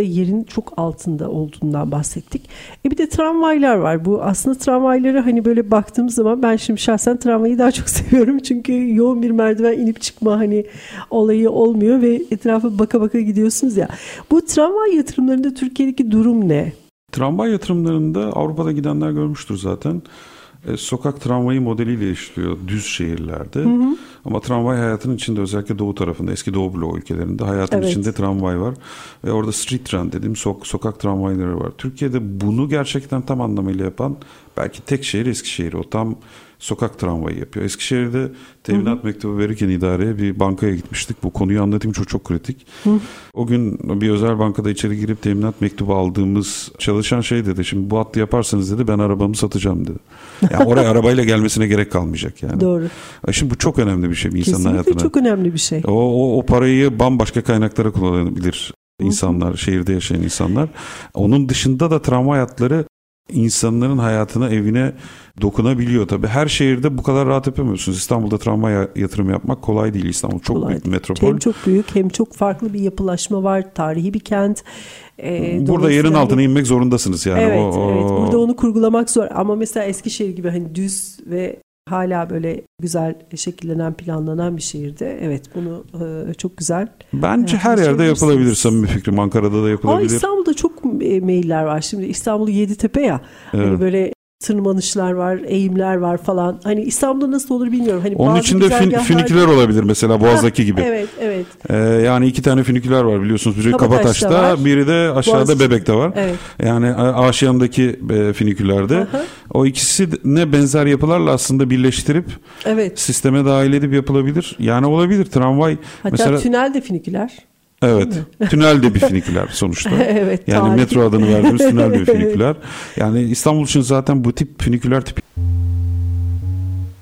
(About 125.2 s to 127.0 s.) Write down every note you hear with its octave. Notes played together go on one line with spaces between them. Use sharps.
F2
F#2